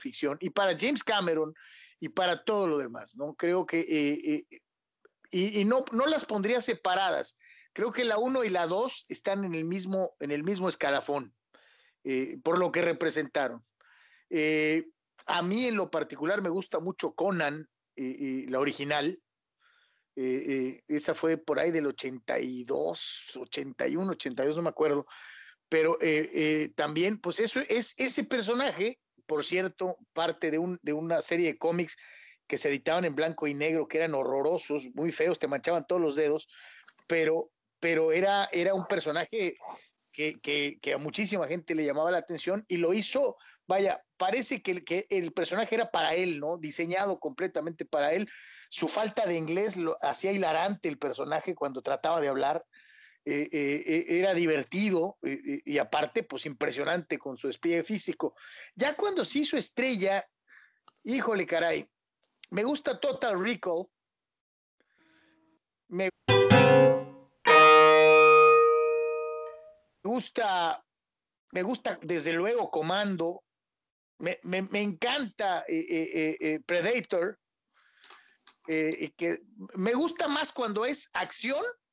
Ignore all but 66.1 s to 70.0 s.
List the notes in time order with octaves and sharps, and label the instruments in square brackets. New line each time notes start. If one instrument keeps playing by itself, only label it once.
[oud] G4 B4
C#3 B3 C4
[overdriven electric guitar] A#4 D#5